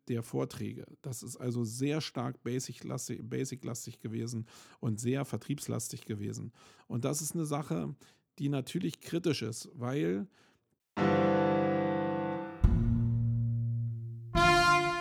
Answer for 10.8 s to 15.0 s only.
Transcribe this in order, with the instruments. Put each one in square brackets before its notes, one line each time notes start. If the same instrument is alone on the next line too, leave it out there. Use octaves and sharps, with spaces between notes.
[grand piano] G2 D3 E3 F3
[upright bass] A#2
[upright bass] D3 [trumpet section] F4